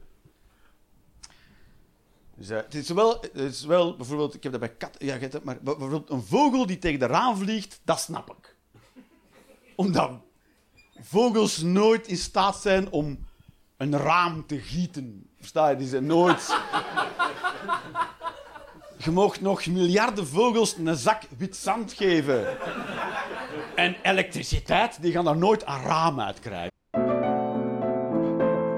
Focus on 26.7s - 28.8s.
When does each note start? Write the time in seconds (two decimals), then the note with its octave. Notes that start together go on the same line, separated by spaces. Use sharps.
26.94 B2 A3 C4 E5
27.09 D5
27.23 B2 A3 C4 F#5
27.53 B2 A3 C4
27.82 B2 A3 C4 E5
28.11 E3 A3 C4 E4
28.40 E3 A3 C4 E4 C5
28.54 C5